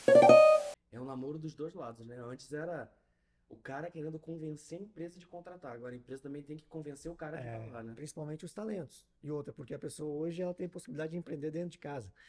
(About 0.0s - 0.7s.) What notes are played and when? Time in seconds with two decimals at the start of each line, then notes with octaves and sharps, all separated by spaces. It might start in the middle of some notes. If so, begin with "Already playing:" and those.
0.08 C#5
0.15 D5
0.22 G5
0.29 D#5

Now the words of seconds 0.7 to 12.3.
É um namoro dos dois lados, né? Antes era o cara querendo convencer a empresa de contratar. Agora a empresa também tem que convencer o cara de É, né? principalmente os talentos. E outra, porque a pessoa hoje ela tem possibilidade de empreender dentro de casa.